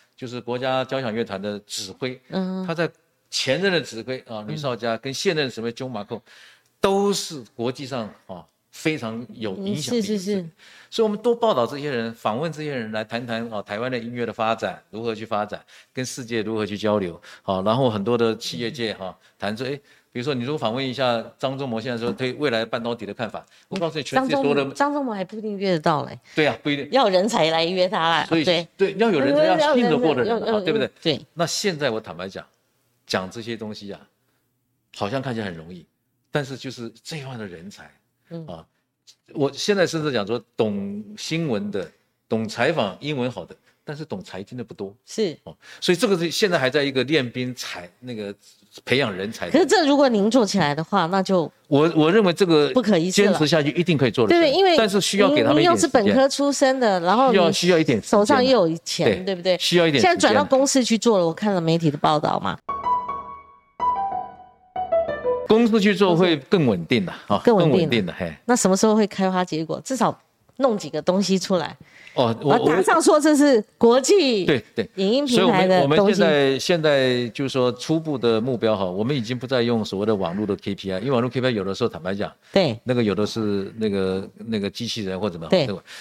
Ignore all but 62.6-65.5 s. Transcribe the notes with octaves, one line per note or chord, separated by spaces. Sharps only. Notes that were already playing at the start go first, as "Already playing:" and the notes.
C#6
B5
C#6
B5
G5
F#5
F#5
E5
D5
B4